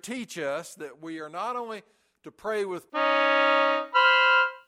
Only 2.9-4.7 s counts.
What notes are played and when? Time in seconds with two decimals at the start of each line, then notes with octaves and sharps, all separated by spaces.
2.95 C#4 D#4
3.95 C5 B5 F6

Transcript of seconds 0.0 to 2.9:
teach us that we are not only to pray with